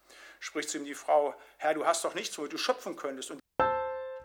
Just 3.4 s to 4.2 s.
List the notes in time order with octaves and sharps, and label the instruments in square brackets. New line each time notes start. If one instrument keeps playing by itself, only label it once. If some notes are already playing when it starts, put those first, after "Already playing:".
[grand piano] C5 A5 E6 G6